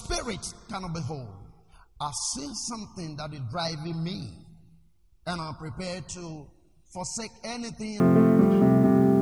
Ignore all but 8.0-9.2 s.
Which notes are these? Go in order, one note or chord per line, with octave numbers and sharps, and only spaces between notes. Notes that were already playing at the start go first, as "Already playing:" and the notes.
Already playing: C3 F3 A3
A3
G3
C3
C3